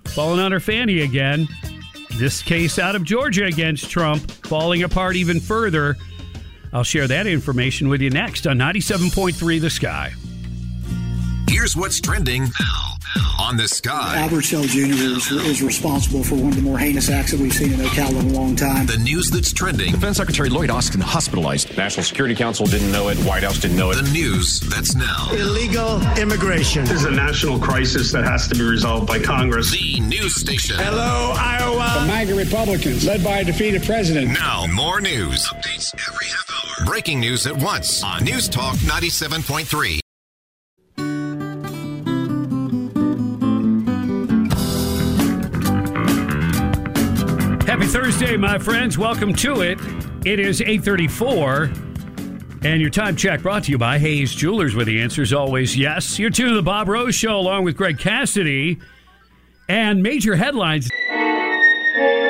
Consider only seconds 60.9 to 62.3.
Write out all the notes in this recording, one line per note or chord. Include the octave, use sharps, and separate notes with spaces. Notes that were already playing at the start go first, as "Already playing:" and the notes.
Already playing: B6
A#3 D#4 F#4 A4
A#6
A#3 C#4 A6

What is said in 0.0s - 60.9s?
falling on her fanny again. This case out of Georgia against Trump falling apart even further. I'll share that information with you next on 97.3 The Sky. Here's what's trending now on the sky. Albert Sell Jr. Is, is responsible for one of the more heinous acts that we've seen in Ocala in a long time. The news that's trending. Defense Secretary Lloyd Austin hospitalized. National Security Council didn't know it. White House didn't know it. The news that's now. illegal immigration. This is a national crisis that has to be resolved by Congress. The news station. Hello, Iowa. The MAGA Republicans, led by a defeated president. Now, more news. Updates every half hour. Breaking news at once on News Talk 97.3. Thursday, my friends. Welcome to it. It is 834. And your time check brought to you by Hayes Jewelers, where the answer is always yes. You're tuned to the Bob Rose Show along with Greg Cassidy. And major headlines